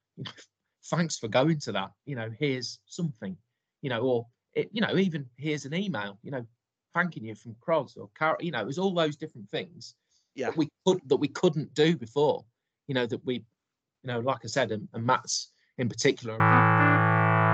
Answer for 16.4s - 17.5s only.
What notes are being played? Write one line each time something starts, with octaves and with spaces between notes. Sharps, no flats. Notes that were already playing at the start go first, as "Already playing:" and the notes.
Already playing: A2 E3
B3
D4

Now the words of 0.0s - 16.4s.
you know, thanks for going to that. You know, here's something, you know, or it, you know, even here's an email, you know, thanking you from Cross or Car, you know, it was all those different things Yeah. that we could that we couldn't do before. You know, that we, you know, like I said, and, and Matt's in particular a